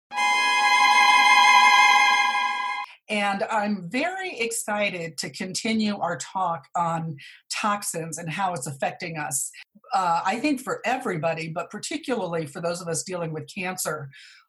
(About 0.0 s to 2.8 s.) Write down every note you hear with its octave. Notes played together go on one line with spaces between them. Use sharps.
G#5 B5 C6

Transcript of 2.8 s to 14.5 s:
And I'm very excited to continue our talk on toxins and how it's affecting us. Uh, I think for everybody, but particularly for those of us dealing with cancer,